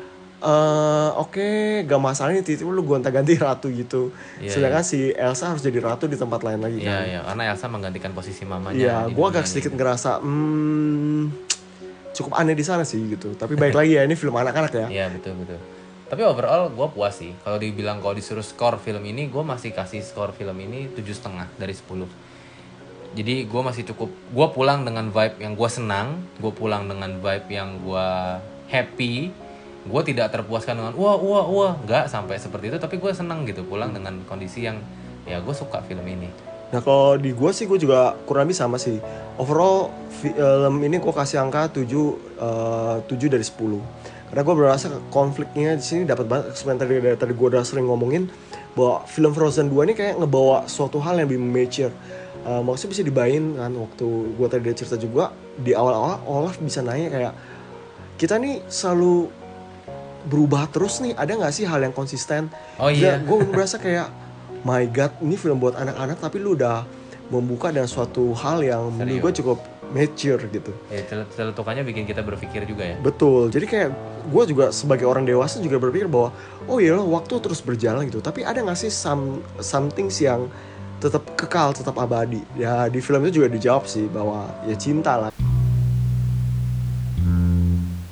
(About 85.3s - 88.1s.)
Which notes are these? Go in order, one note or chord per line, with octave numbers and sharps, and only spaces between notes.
B1
F2